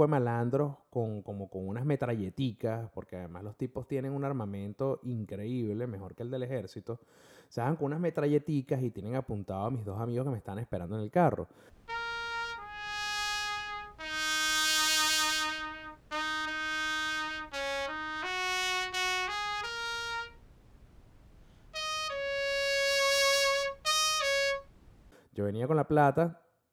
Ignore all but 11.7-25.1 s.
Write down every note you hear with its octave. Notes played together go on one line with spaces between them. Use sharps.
A#4
G#4
D#4
D#4
D#4
C#4
D#4
F#4
F#4
G#4
A#4
D#5
C#5
D#5
C#5